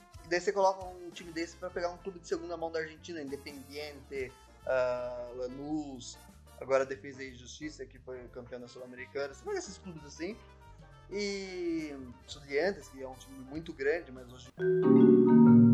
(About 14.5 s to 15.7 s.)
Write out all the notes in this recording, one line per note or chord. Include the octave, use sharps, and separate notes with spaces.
E3 F#4 G6
C3 G3 A#3 C#4 D#4 G4
A3 D4 F#4
D#3 A#3 A#5 D#6
A#2 C#3 A#3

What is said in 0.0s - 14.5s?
E daí você coloca um time desse pra pegar um clube de segunda mão da Argentina, Independiente, ah, Lanús, agora Defesa e Justiça, que foi campeão da Sul-Americana. Você pega esses clubes assim. E Estudiantes, que é um time muito grande, mas hoje